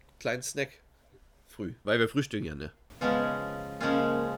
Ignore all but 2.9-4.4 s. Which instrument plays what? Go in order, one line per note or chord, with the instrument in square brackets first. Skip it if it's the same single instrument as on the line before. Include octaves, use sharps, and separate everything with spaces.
[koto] C#3 F3 G#3 C#4 F4 [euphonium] B3
[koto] C#3 F3 G#3 C#4 F4 [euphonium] A#3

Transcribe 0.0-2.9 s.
kleinen Snack früh. Weil wir frühstücken ja, ne?